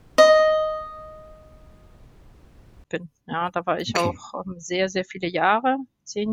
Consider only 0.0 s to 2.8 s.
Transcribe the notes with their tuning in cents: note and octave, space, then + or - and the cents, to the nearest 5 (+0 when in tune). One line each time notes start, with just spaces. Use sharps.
D#5 +0